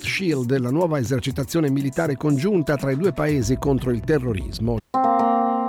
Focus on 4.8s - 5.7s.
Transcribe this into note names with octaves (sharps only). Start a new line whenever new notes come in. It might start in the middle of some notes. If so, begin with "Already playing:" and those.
C4
A#3
A#3